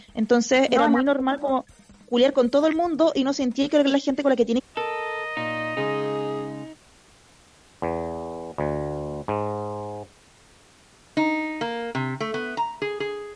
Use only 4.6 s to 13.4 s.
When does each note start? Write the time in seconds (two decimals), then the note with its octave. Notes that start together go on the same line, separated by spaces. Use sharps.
4.77 A4 A#4 D#5
5.37 A#2 D#4
5.77 C#3 G#3 D#4 G#4
7.82 E2
8.58 D2
9.28 G#2
11.17 D#4
11.61 A#3
11.95 C3
12.20 A3
12.34 B3
12.57 A#5
12.82 G#4
13.00 G#4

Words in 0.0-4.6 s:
Entonces No, era muy no. normal como culiar con todo el mundo y no sentía que la gente con la que tiene